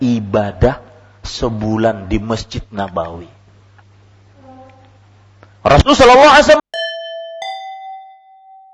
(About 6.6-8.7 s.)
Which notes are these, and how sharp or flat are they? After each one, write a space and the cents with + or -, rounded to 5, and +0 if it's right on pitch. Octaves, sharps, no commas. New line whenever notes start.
E5 +10
G5 -35